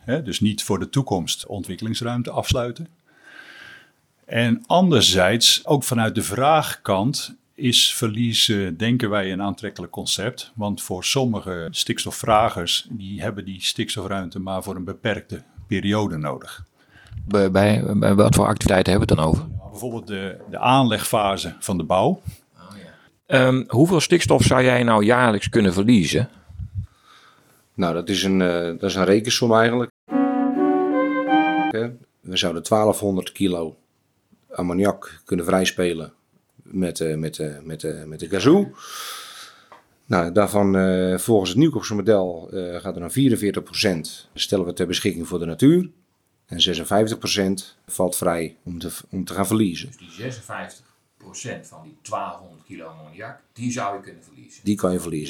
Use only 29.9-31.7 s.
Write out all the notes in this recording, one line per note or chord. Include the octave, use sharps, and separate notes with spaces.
B3 C#4
D4 F#4
C5
D#4 G5